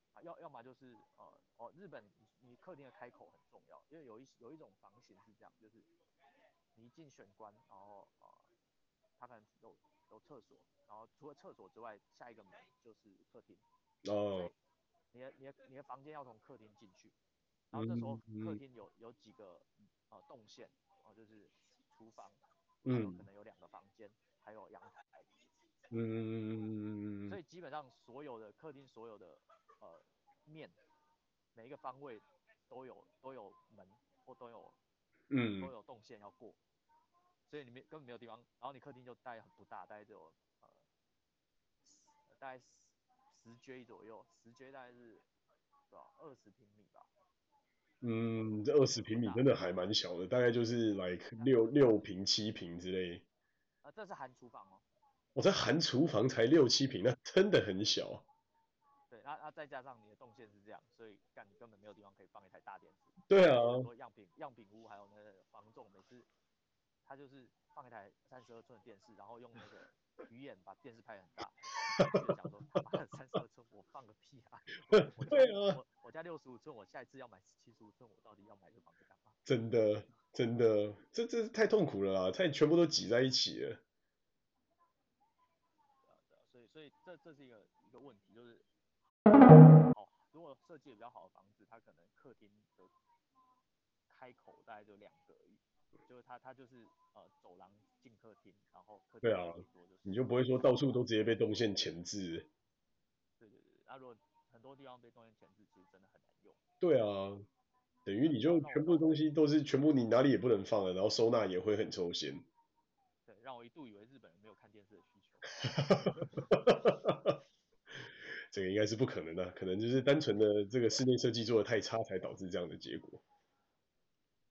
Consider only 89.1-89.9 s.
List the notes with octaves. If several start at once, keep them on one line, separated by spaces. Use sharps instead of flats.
G#3
C#4
B3
D#3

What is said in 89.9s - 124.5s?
如果设计的比较好的房子，它可能客厅的开口大概就两个而已，就是它它就是呃走廊进客厅，然后客厅对啊，你就不会说到处都直接被动线前置。对对对，那、啊、如果很多地方被动线钳制，其实真的很难用。对啊，等于你就全部东西都是全部你哪里也不能放了，然后收纳也会很抽象。对，让我一度以为日本人没有看电视的需求。这个应该是不可能的，可能就是单纯的这个室内设计做的太差，才导致这样的结果。